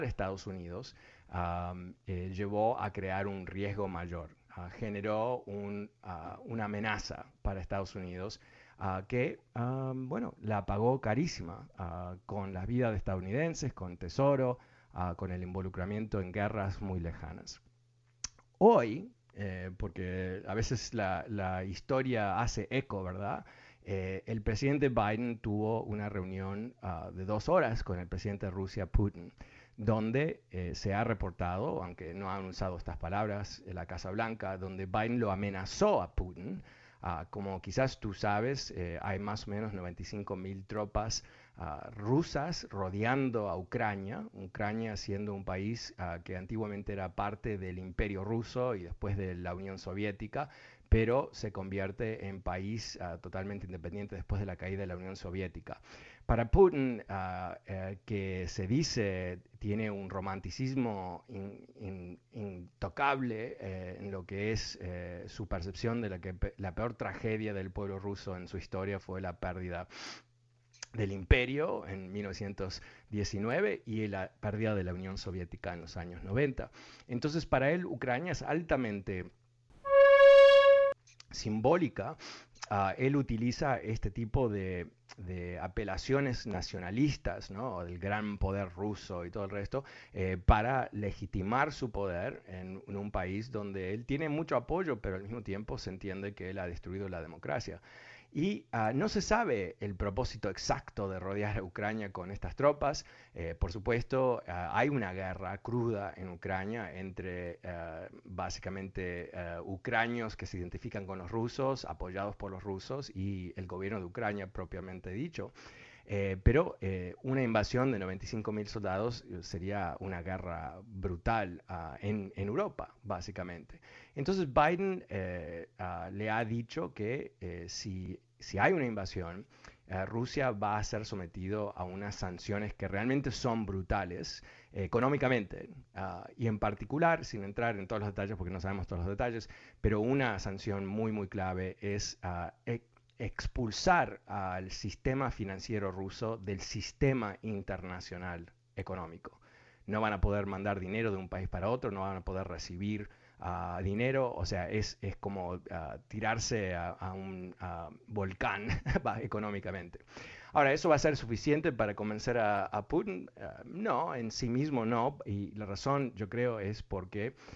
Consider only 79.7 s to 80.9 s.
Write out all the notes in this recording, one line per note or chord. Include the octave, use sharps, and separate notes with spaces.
C#5